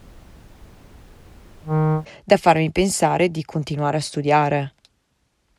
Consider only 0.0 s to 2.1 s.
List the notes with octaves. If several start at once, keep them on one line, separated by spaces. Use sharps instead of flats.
D#3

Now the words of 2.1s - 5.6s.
da farmi pensare di continuare a studiare.